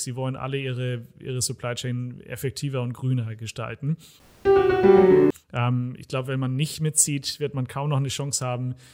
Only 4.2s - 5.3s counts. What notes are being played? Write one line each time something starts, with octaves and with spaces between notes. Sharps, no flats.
G4
F#4
F#4
G3
F#3
D3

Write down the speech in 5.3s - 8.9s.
Ähm, ich glaube, wenn man nicht mitzieht, wird man kaum noch eine Chance haben,